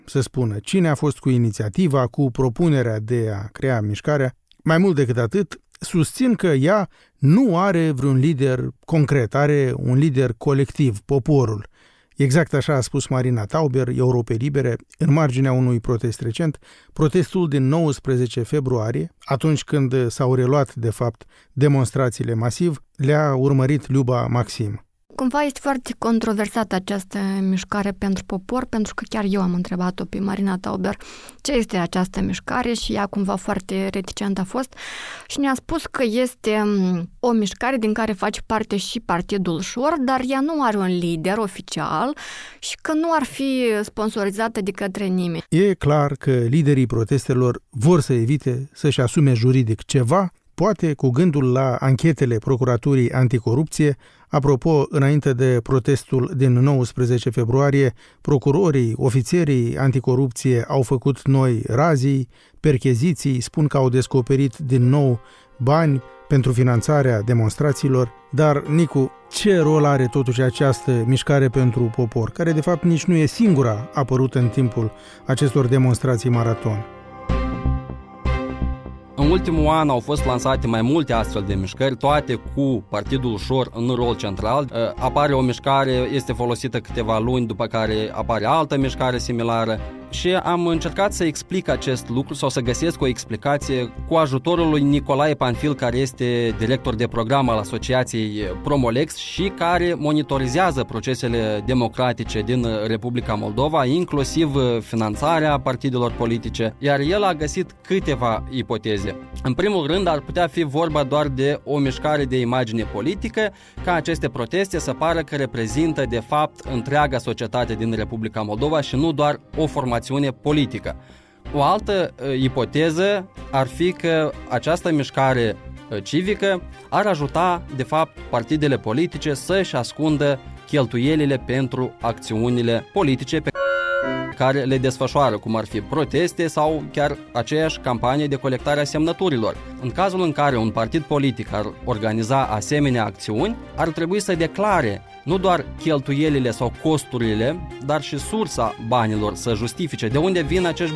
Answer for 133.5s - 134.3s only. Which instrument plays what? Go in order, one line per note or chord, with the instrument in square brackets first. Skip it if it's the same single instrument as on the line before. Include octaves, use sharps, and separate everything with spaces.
[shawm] F4 [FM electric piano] C#5 [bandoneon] F#6
[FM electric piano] C3 [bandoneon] E4 [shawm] B5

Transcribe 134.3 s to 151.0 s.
care le desfășoară, cum ar fi proteste sau chiar aceeași campanie de colectare a semnăturilor. În cazul în care un partid politic ar organiza asemenea acțiuni, ar trebui să declare nu doar cheltuielile sau costurile, dar și sursa banilor să justifice de unde vin acești